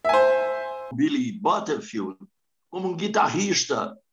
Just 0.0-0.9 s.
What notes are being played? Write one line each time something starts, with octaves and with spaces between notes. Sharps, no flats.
C5 E5 G#5